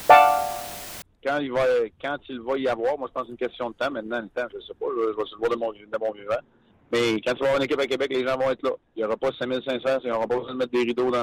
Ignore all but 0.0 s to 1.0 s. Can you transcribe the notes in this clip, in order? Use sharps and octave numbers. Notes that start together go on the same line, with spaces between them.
D5 F5 F#5 A5 D6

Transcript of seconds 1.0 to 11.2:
quand il va quand il va y avoir, moi, je pense que c'est une question de temps. Maintenant, le temps, je sais pas. Je, je vais se le voir de mon, de mon vivant. Mais quand tu vas avoir une équipe à Québec, les gens vont être là. Il n'y aura pas 5500, il n'y aura pas besoin de mettre des rideaux dans,